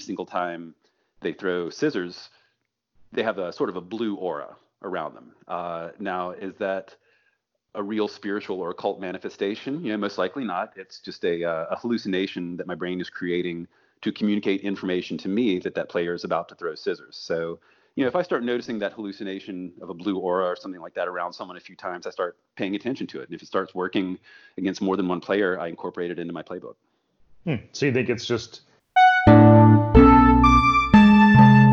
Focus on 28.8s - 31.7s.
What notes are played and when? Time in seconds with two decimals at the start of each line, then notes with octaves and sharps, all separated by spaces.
28.96 F#5
29.27 A2 D4
29.95 B1 B3 C#4 A4
30.43 D6
30.94 G#3 A5
31.34 C3 G#3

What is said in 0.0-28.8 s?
single time they throw scissors, they have a sort of a blue aura around them. Uh, now, is that a real spiritual or occult manifestation? You know, most likely not. It's just a, uh, a hallucination that my brain is creating to communicate information to me that that player is about to throw scissors. So, you know, if I start noticing that hallucination of a blue aura or something like that around someone a few times, I start paying attention to it. And if it starts working against more than one player, I incorporate it into my playbook. Hmm. So you think it's just